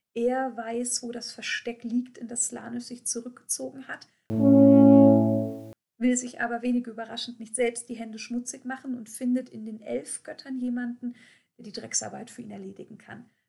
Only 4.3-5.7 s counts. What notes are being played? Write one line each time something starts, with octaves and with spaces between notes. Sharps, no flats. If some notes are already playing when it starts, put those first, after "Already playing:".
Already playing: A2
C#4